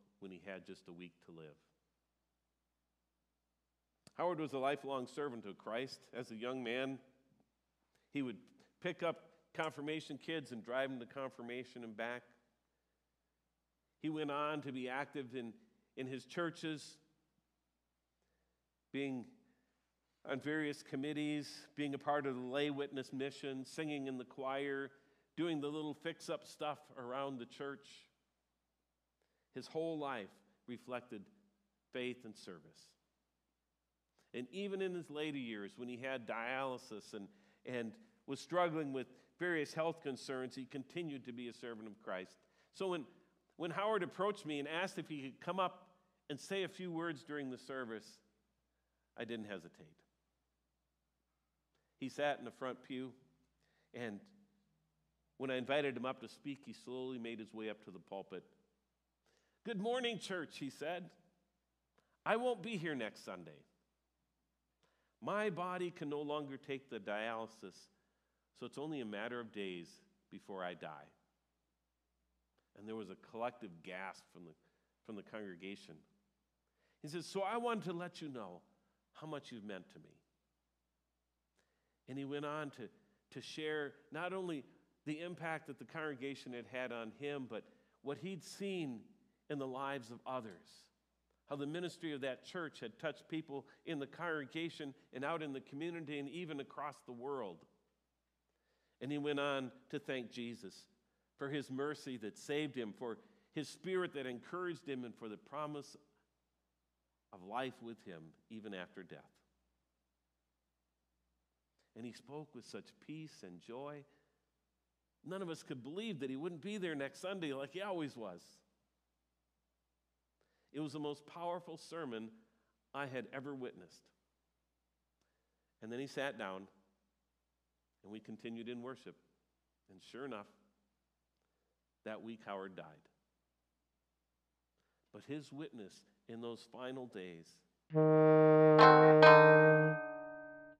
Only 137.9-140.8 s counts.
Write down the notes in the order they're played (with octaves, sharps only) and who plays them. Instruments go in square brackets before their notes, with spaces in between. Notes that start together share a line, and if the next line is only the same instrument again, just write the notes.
[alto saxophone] D#3
[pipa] A3 C4 F#4
D3 D#4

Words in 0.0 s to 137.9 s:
when he had just a week to live. Howard was a lifelong servant of Christ. As a young man, he would pick up confirmation kids and drive them to confirmation and back. He went on to be active in, in his churches, being on various committees, being a part of the lay witness mission, singing in the choir, doing the little fix up stuff around the church. His whole life reflected faith and service. And even in his later years, when he had dialysis and, and was struggling with various health concerns, he continued to be a servant of Christ. So when, when Howard approached me and asked if he could come up and say a few words during the service, I didn't hesitate. He sat in the front pew, and When I invited him up to speak, he slowly made his way up to the pulpit. Good morning, church, he said. I won't be here next Sunday. My body can no longer take the dialysis, so it's only a matter of days before I die. And there was a collective gasp from the, from the congregation. He says, So I wanted to let you know how much you've meant to me. And he went on to, to share not only the impact that the congregation had had on him, but what he'd seen in the lives of others. How the ministry of that church had touched people in the congregation and out in the community and even across the world. And he went on to thank Jesus for his mercy that saved him, for his spirit that encouraged him, and for the promise of life with him even after death. And he spoke with such peace and joy. None of us could believe that he wouldn't be there next Sunday like he always was. It was the most powerful sermon I had ever witnessed. And then he sat down and we continued in worship. And sure enough, that week Howard died. But his witness in those final days